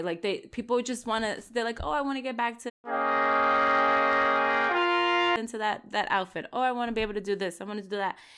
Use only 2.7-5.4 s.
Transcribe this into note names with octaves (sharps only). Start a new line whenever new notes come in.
A#3 C#4 G#4 D#5 G5
F4 A#4 F5